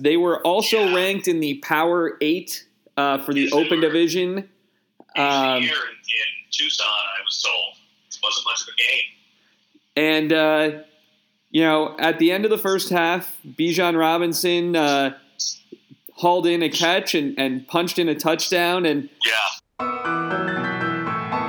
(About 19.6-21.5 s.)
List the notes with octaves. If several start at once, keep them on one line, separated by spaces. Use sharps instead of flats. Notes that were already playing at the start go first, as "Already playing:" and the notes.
B3 C#6 E6
E3 D6 F#6
F#3 E6 G6
F#6 A6
B2
G6 B6
E3 E6 G6
A2 C#6 E6
B3 A5 C#6